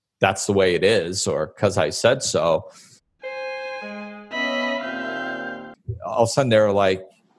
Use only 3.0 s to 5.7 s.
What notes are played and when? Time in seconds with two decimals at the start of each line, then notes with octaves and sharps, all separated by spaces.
3.24 C5 G#5
3.82 G#3
4.32 B3 C#4 D#5 E5 B5
4.81 D#2 A#2 C4 F5 G6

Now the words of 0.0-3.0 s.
that's the way it is or because i said so